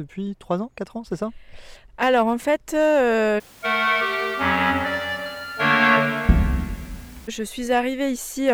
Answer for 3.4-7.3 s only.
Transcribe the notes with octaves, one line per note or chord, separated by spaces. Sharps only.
A3 A#4 F#5
G4
F2 F#3 C#4
D5
F6
D3 A3 A#3 D4 A#4 C#5
B3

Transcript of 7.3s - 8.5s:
je suis arrivée ici